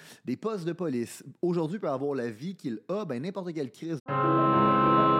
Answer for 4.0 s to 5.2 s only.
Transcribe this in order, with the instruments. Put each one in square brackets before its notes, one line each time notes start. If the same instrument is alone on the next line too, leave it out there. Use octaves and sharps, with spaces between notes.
[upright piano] C#3 [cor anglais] C4
[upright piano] E3
G#3
C#2
C#3
E3
G#3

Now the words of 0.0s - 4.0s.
des postes de police, aujourd'hui peut avoir la vie qu'il a, ben n'importe quelle crise